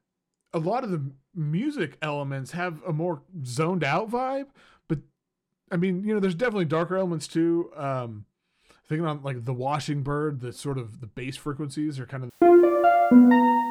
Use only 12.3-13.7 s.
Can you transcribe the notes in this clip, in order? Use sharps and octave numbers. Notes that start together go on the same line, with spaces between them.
F4
D5
F5
B3
A#5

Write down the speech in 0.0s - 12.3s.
a lot of the music elements have a more zoned out vibe, but I mean, you know, there's definitely darker elements too. Um, thinking on like the washing bird, the sort of the bass frequencies are kind of